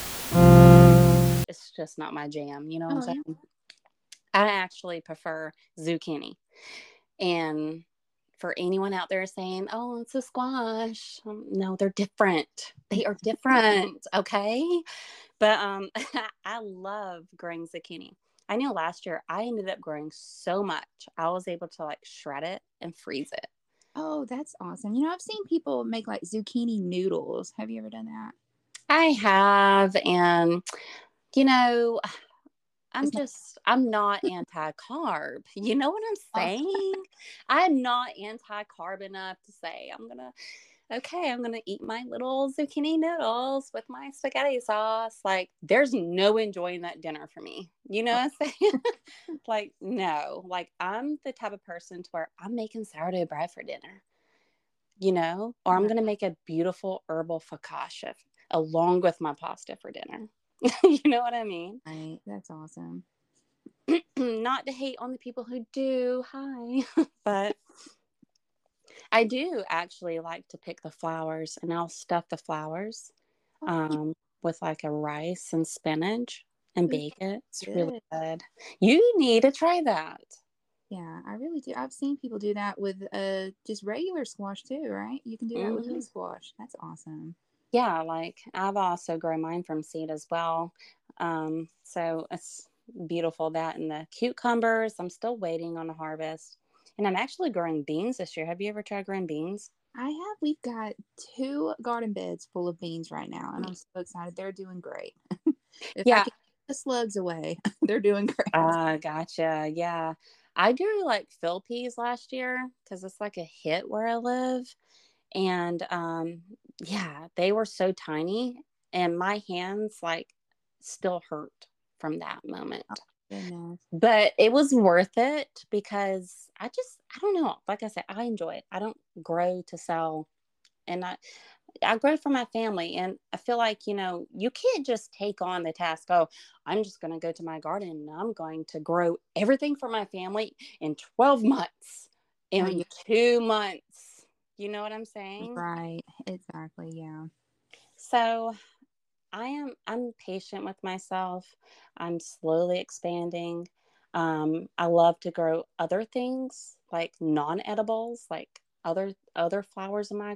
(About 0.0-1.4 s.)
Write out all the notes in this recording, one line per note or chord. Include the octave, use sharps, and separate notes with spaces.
C2 F3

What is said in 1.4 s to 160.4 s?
It's just not my jam. You know what oh, I'm saying? Yeah. I actually prefer zucchini, and for anyone out there saying, "Oh, it's a squash," um, no, they're different. They are different. okay, but um, I love growing zucchini. I know last year I ended up growing so much. I was able to like shred it and freeze it. Oh, that's awesome. You know, I've seen people make like zucchini noodles. Have you ever done that? I have. And, you know, I'm just, I'm not anti carb. You know what I'm oh. saying? I'm not anti carb enough to say I'm going to okay, I'm going to eat my little zucchini noodles with my spaghetti sauce. Like, there's no enjoying that dinner for me. You know oh. what I'm saying? like, no, like, I'm the type of person to where I'm making sourdough bread for dinner, you know, or I'm going to make a beautiful herbal focaccia along with my pasta for dinner. you know what I mean? Right. That's awesome. Not to hate on the people who do. Hi. but I do actually like to pick the flowers and I'll stuff the flowers oh, um, with like a rice and spinach and bake it. It's good. really good. You need to try that. Yeah, I really do. I've seen people do that with uh just regular squash too, right? You can do that mm-hmm. with squash. That's awesome. Yeah, like I've also grown mine from seed as well. Um, so it's beautiful that and the cucumbers. I'm still waiting on the harvest. And I'm actually growing beans this year. Have you ever tried growing beans? I have. We've got two garden beds full of beans right now, and I'm so excited. They're doing great. if yeah. I keep the slugs away, they're doing great. Ah, uh, gotcha. Yeah. I grew like fill peas last year because it's like a hit where I live. And um, yeah, they were so tiny, and my hands like still hurt from that moment. Oh, But it was worth it because I just I don't know. Like I said, I enjoy it. I don't grow to sell, and I I grow for my family, and I feel like you know you can't just take on the task. Oh, I'm just going to go to my garden and I'm going to grow everything for my family in 12 months, oh, in two months. You know what I'm saying? Right. Exactly. Yeah. So I am I'm patient with myself. I'm slowly expanding. Um, I love to grow other things like non-edibles, like other other flowers in my